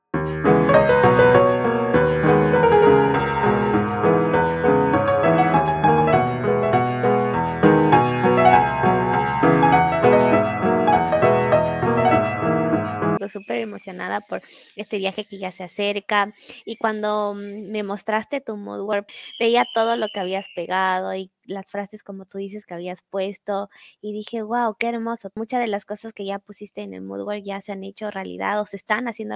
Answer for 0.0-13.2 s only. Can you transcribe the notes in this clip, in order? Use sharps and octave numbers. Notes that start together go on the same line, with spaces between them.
D#2
C#3 E3 G#3 B3
C#5
C#2 D#5
B4
B2 F#3
B4
B2 C#5
A#3
D#2 B4
D#3 G#3 B3
E2 B4
A#4
G#4
C#3 G#3 A#4
C#2
B2 G#3
G#2
E3 G#3 B3
E2 B4
C#3 G#3 B3
G#2 C#5
C#5
E3 B3 E5
F#5
D#2 G#5
G#5
D#3 A#3 G#5
G#5
E5
B2 F#5
G#3 B3
E5
B2 F#5
G#3 B3
E2
D#3 G#3 B3
B2 G#5
F#3 B3
E5
F#5
C#2 G#5
B2 F#3
C#2
C#3 E3 B3
G#5
E2 F#5
E5
B2 G#3 B3
D#5
G#2 E5
F#3 A#3
G#5
E2 F#5
D#5
B2 G#3 B3 E5
E2 D#5
B2 A#3
E5
F#5
G#2 E5
E3 A#3
G#2
E3 G#3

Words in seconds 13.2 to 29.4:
que súper emocionada por este viaje que ya se acerca. Y cuando mm, me mostraste tu moodboard, veía todo lo que habías pegado y las frases como tú dices que habías puesto y dije, wow, qué hermoso. Muchas de las cosas que ya pusiste en el moodboard ya se han hecho realidad o se están haciendo